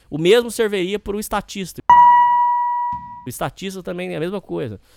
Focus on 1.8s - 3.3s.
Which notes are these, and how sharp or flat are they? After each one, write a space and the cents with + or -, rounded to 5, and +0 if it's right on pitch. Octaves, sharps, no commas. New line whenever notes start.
B5 -35